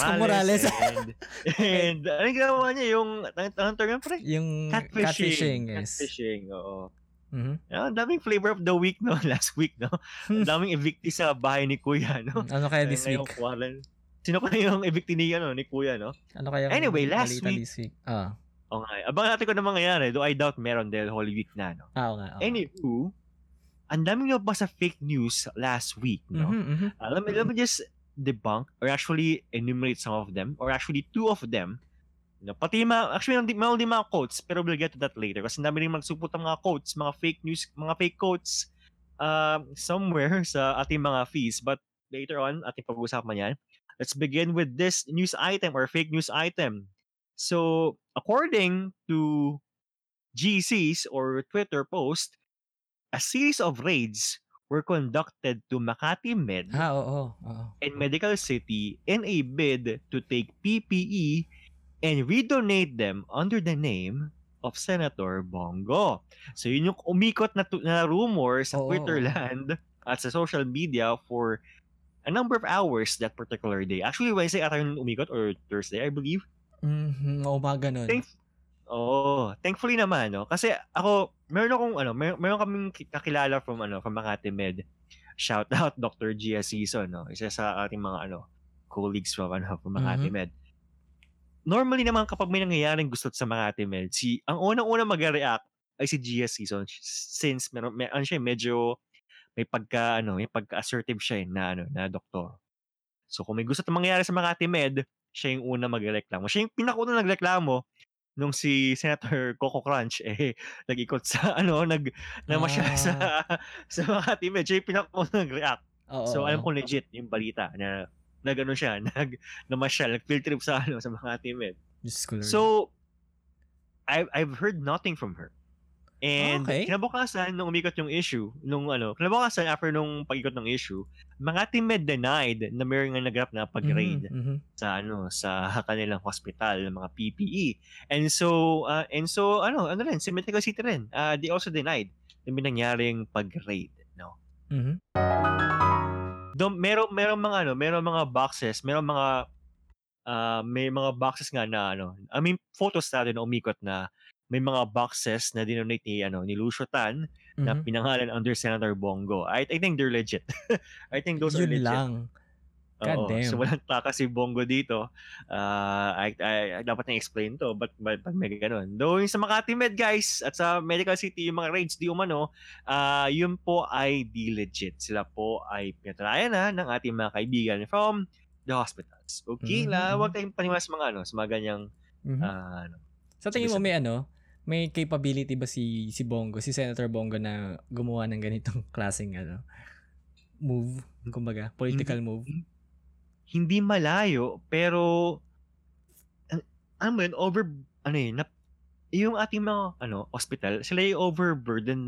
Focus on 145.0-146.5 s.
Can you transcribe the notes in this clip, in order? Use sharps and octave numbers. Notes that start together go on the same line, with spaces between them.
F#2 D#5 F#5
E5 G#5
D#3
D#6 F#6
D#3 E6 G#6
C#6 E6
F#2 B5 D#6
A#5 C#6